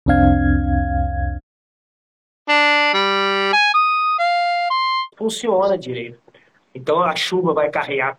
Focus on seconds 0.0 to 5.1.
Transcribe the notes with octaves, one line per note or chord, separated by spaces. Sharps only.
C2 F2 C4 D4 F5 G#6
D4
G3
G#5
D#6
F5
C6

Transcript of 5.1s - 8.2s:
funciona direito. Então a chuva vai carregar